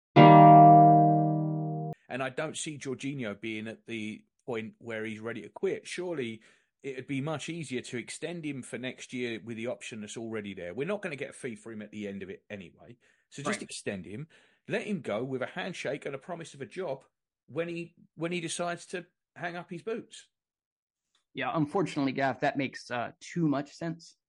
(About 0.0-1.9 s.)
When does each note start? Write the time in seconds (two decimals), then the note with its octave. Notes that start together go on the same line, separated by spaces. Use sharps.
0.16 D#3 G3 A#3